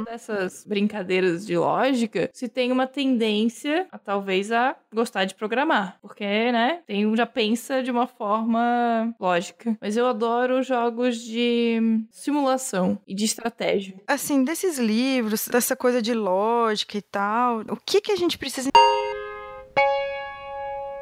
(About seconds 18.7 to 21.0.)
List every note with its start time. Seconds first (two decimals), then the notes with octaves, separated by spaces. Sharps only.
18.75 G#4 C5 A#5
19.77 C#5 G#5 C#7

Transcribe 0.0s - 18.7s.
dessas brincadeiras de lógica, lógica, se tem uma tendência a talvez a gostar de programar, porque, né, tem já pensa de uma forma lógica. Mas eu adoro jogos de simulação e de estratégia. Assim, desses livros, dessa coisa de lógica e tal, o que que a gente precisa